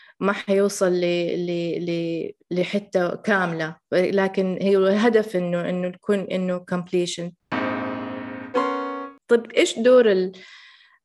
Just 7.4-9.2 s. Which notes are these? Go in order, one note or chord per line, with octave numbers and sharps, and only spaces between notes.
A#1 F2 G#2
B3 C#4 A#4 C6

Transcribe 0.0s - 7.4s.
ما حيوصل ل ل ل لحتة كاملة. لكن هي الهدف إنه إنه تكون إنه completion.